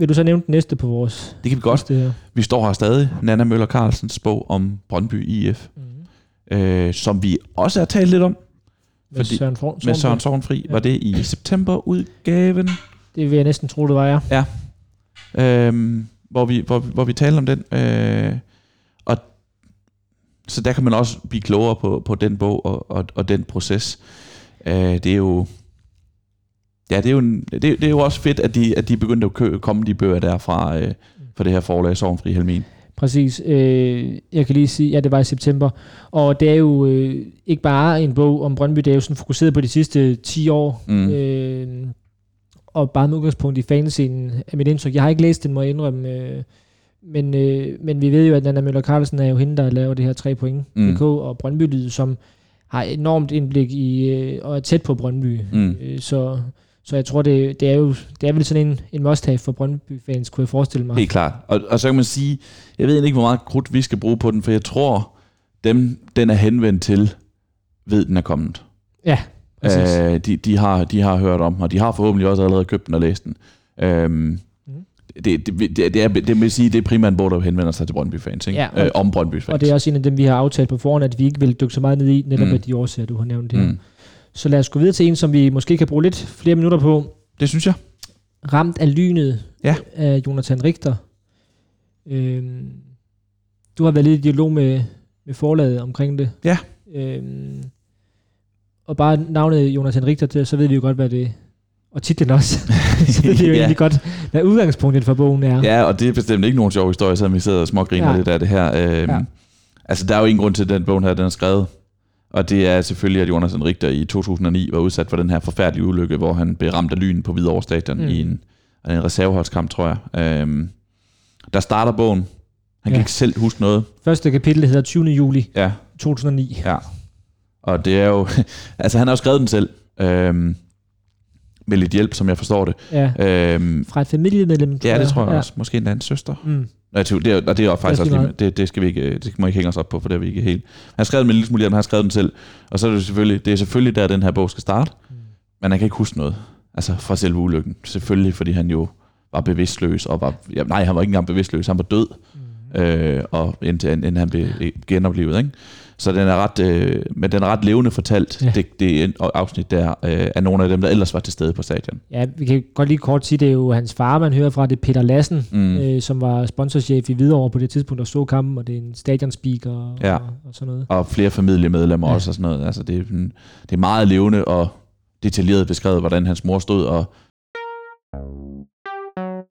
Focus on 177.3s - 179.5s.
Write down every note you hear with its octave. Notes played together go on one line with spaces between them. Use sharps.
A#4
C#2
G4
F#3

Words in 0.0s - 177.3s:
Vil du så nævne den næste på vores Det kan vi godt. her? Vi står her stadig. Nana Møller Carlsens bog om Brøndby IF, Mm. øh, som vi også har talt lidt om Med Fordi- Søren Forn, med Søren Sovnfri. Ja. Var det i september-udgaven? Det vil jeg næsten tro, det var, ja. øhm, hvor, vi, hvor, hvor vi taler om den. Øh, og så der kan man også blive klogere på, på den bog og, og, og den proces. Øh, det er jo ja, det er jo, en, det, det er jo også fedt, at de, at de begyndte at kø, komme de bøger der fra, øh, fra det her forlag, Sovnfri Helmin. Præcis. Øh, jeg kan lige sige, ja, det var i september. Og det er jo øh, ikke bare en bog om Brøndby, det er jo sådan fokuseret på de sidste 10 år. Mm. Øh, og bare med udgangspunkt i fanscenen er mit indtryk. Jeg har ikke læst den, må jeg indrømme. Øh, men, øh, men vi ved jo, at Nana Møller Carlsen er jo hende, der laver det her 3 point. Mm. Mm. og Brøndby Lyd, som har enormt indblik i, øh, og er tæt på Brøndby. Mm. Øh, så, så jeg tror, det, det, er jo det er vel sådan en, en must-have for Brøndby-fans, kunne jeg forestille mig. Helt klart. Og, og så kan man sige, jeg ved ikke, hvor meget krudt vi skal bruge på den, for jeg tror, dem, den er henvendt til, ved den er kommet. Ja, præcis. Øh, de, de, har, de har hørt om og de har forhåbentlig også allerede købt den og læst den. Øhm, Mhm. det, det, det, det, er, det vil sige, det er primært bog, der henvender sig til Brøndby-fans, ikke? Ja, og- øh, om Brøndby-fans. Og det er også en af dem, vi har aftalt på forhånd, at vi ikke vil dykke så meget ned i, netop mm. af de årsager, du har nævnt her. Mm. Så lad os gå videre til en, som vi måske kan bruge lidt flere minutter på. Det synes jeg. Ramt af lynet Ja. af Jonathan Richter. Øhm, du har været lidt i dialog med, med forlaget omkring det. Ja. Øhm, og bare navnet Jonathan Richter, det, så ved vi jo godt, hvad det og titlen også. så ved vi jo Ja. egentlig godt, hvad udgangspunktet for bogen er. Ja, og det er bestemt ikke nogen sjov historie, selvom vi sidder og smågriner Ja. lidt af det her. Øhm, Ja. Altså, der er jo ingen grund til, at den bogen her, den er skrevet. Og det er selvfølgelig, at Jonas Richter i 2009 var udsat for den her forfærdelige ulykke, hvor han blev ramt af lyn på Hvidovre Stadion mm. I en, en reserveholdskamp, tror jeg. Øhm, der starter bogen. Han kan Ja. ikke selv huske noget. Første kapitel hedder 20. juli Ja, 2009. ja. Og det er jo... altså, han har jo skrevet den selv. Øhm, med lidt hjælp, som jeg forstår det. Ja, Øhm, fra et familiemedlem. ja, det tror jeg ja. også. Måske endda en søster. Mm. Nej, det er, det er faktisk også lige det, det, skal vi ikke, det må ikke hænge os op på, for det er vi ikke helt. Han har skrevet med en lille smule, han har skrevet den selv. Og så er det selvfølgelig, det er selvfølgelig der, den her bog skal starte. Mm. Men han kan ikke huske noget. Altså fra selve ulykken. Selvfølgelig, fordi han jo var bevidstløs, og var, ja, nej, han var ikke engang bevidstløs, han var død, Mm. øh, og indtil, inden han blev øh, genoplevet, ikke? Så den er ret, øh, men den er ret levende fortalt, ja. Ja. det, det er afsnit der, øh, af nogle af dem, der ellers var til stede på stadion. Ja, vi kan godt lige kort sige, det er jo hans far, man hører fra, det er Peter Lassen, Mm. øh, som var sponsorchef i Hvidovre på det tidspunkt, der så kampen, og det er en stadionspeaker og, Ja. og, og sådan noget. og flere familiemedlemmer ja. Ja. også og sådan noget. Altså det, er, det er meget levende og detaljeret beskrevet, hvordan hans mor stod, og